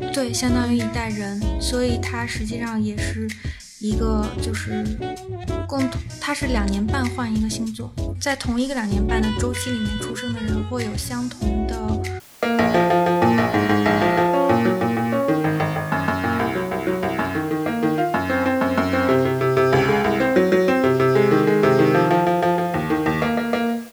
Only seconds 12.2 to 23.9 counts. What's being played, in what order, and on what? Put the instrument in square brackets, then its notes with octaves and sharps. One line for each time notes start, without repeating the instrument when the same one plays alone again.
[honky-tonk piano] A#3
A#1
F3
F3
F3
A#2
A#1
G#2
G#2
A#1
F3
F3
C#4
A#2
F#3
A#2
A#2
C#4
D#3
G#1
G#1
G#1
F#2
F#2
A#2
C2
F#3
C2
F#3
C2
F#2
D#3
D#3
A#3
D#3
F4
F#2
C4
C4
F#2
F#2
C4
C3
C3
C3
C3
C#2
G#3
C2
C4
F#3
F#3
C4
C3
C3
G#3
D#3
G#3
C3
D#3
F3
F3
F3
F3
F3
D#2
D#3
D#2
A#3
A#3
A#3